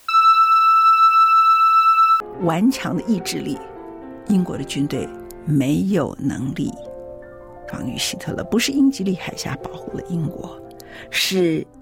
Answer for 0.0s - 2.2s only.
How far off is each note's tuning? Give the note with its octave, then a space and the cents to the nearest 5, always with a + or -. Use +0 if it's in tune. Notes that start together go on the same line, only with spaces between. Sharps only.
E6 +5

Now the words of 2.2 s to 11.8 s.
顽强的意志力，英国的军队没有能力防御希特勒。不是英吉利海峡保护了英国，是